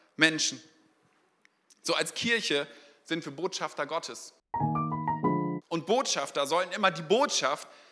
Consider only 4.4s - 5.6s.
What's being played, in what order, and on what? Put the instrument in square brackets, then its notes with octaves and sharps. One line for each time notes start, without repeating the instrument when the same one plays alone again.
[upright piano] A#5
D#3 A#3 G#5
D6
B5
A#5
D3 F3 G#3 B5